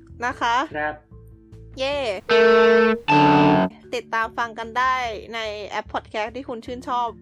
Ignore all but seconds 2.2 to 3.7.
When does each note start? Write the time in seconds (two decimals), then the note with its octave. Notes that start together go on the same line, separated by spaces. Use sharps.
2.31 A3 A#4
3.10 F#2 D3 A5